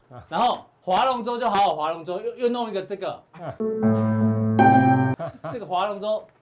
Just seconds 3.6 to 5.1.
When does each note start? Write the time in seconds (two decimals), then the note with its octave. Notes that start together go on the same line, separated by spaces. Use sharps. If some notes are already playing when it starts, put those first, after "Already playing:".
Already playing: A3
3.82 A2
4.21 A2
4.59 C3 G5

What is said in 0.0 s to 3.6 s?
然后划龙舟就好好划龙舟，又又弄一个这个，